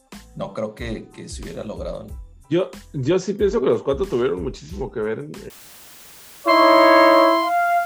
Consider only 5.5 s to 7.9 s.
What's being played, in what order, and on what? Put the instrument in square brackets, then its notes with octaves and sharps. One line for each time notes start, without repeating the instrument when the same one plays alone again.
[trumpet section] D#4 C#5 [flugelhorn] E4 [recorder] C6
[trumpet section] F5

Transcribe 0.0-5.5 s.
no creo que, que se hubiera logrado. Yo, yo sí pienso que los cuatro tuvieron muchísimo que ver